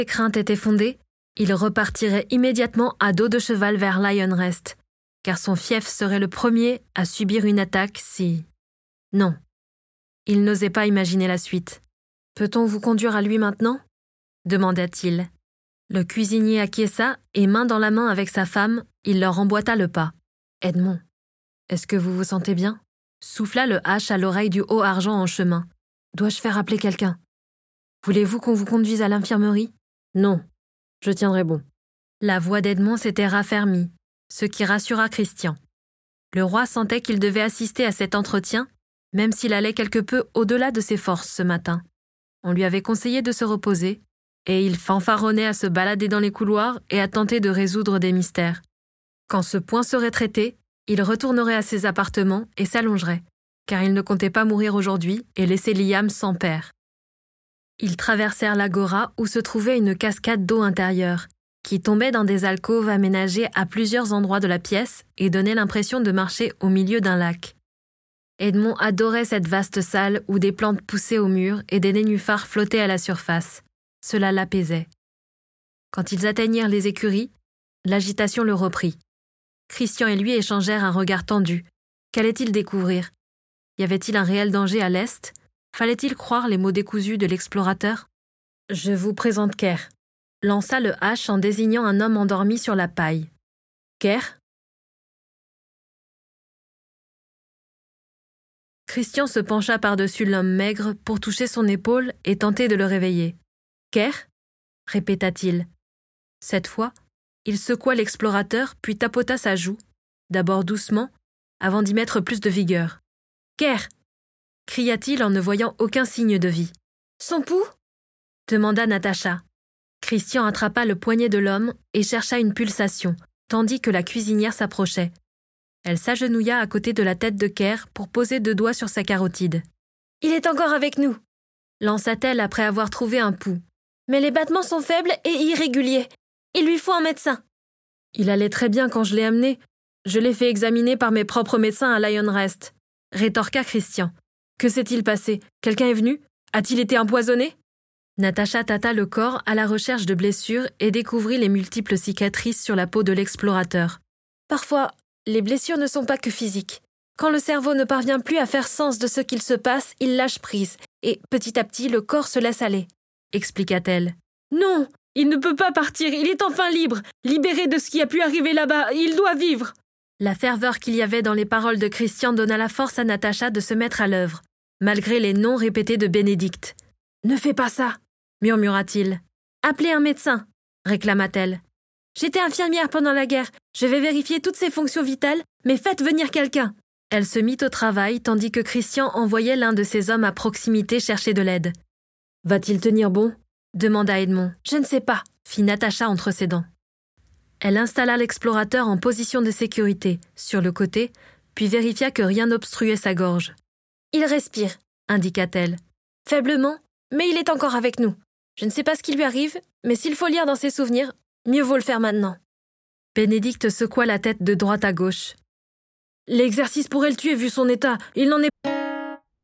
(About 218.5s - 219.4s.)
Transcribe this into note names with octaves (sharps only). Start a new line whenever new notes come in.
C#4 D#4